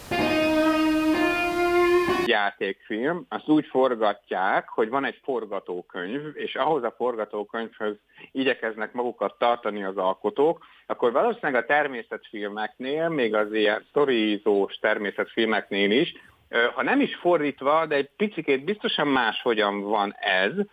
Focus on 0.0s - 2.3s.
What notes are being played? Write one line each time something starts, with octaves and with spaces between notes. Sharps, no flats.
F4
D#4
F4
F#4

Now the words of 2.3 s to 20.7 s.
játékfilm, azt úgy forgatják, hogy van egy forgatókönyv, és ahhoz a forgatókönyvhöz igyekeznek magukat tartani az alkotók, akkor valószínűleg a természetfilmeknél, még az ilyen sztorizós természetfilmeknél is, ha nem is fordítva, de egy picit biztosan máshogyan van ez,